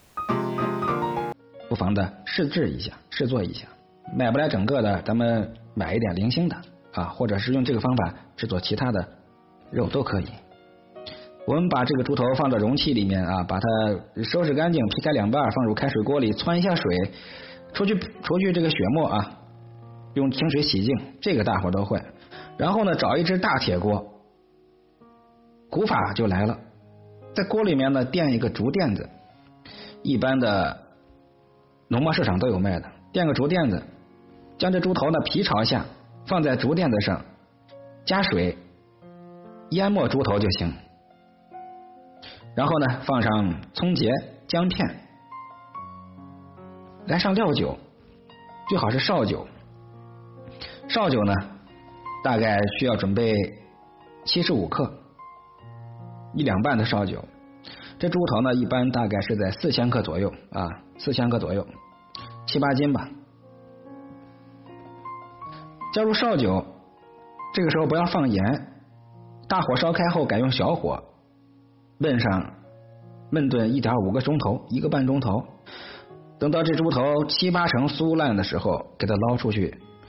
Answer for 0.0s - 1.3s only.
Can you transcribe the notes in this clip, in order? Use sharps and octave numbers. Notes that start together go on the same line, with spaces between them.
D#6
C3 F3 G#3 D6
C3 F3 G#3 D#6
D#6
D3 F3 A#3 D6
A#5
A#3 G#5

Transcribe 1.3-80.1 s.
不妨的试制一下，试做一下。买不来整个的，咱们买一点零星的啊，或者是用这个方法制作其他的肉都可以。我们把这个猪头放到容器里面啊，把它收拾干净，劈开两半，放入开水锅里，汆一下水，除去除去这个血沫啊，用清水洗净，这个大伙都会。然后呢，找一只大铁锅，古法就来了，在锅里面呢垫一个竹垫子，一般的农贸市场都有卖的，垫个竹垫子，将这猪头呢皮朝下放在竹垫子上，加水淹没猪头就行。然后呢，放上葱节、姜片，来上料酒，最好是绍酒。绍酒呢，大概需要准备七十五克，一两半的绍酒。这猪头呢，一般大概是在四千克左右啊，四千克左右，七八斤吧。加入绍酒，这个时候不要放盐，大火烧开后改用小火。焖上焖炖一点五个钟头，一个半钟头。等到这猪头七八成酥烂的时候，给它捞出去，